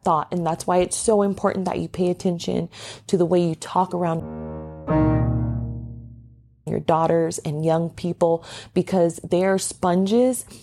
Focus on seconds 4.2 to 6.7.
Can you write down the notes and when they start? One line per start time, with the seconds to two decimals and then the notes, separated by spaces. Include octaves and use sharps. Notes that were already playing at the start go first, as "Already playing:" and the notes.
Already playing: D#2
4.90 C2 A#2 D#3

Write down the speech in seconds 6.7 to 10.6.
your daughters and young people because they are sponges